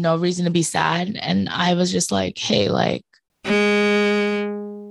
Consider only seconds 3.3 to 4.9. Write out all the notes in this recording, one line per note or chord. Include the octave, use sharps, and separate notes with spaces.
G#3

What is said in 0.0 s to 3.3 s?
no reason to be sad. And I was just like, hey, like